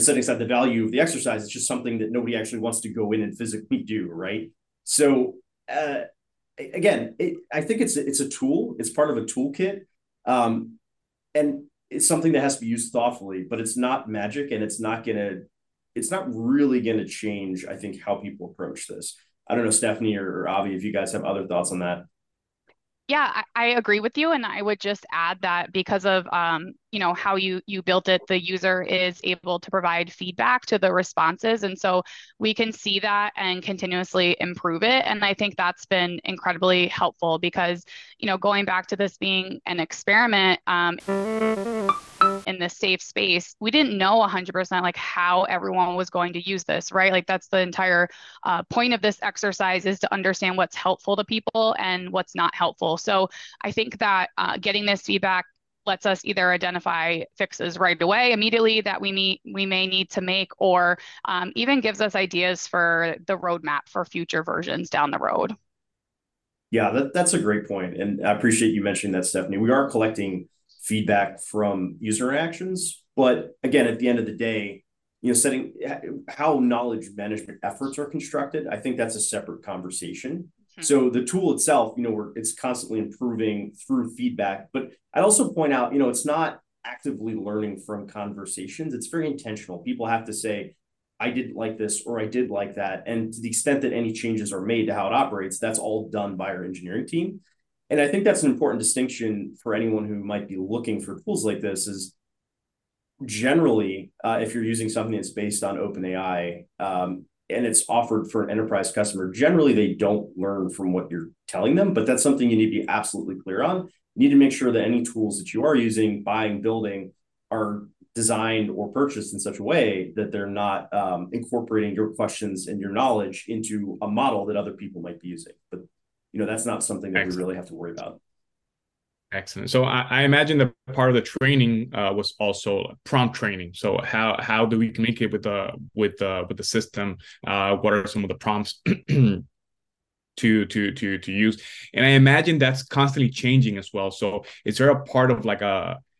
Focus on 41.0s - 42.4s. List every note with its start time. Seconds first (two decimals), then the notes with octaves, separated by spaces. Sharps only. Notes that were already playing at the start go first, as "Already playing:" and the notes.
41.08 G3
41.25 A3
41.41 A3
41.57 G3
41.65 A#3
41.73 A3
41.81 G3
41.89 D6
42.21 G3 E6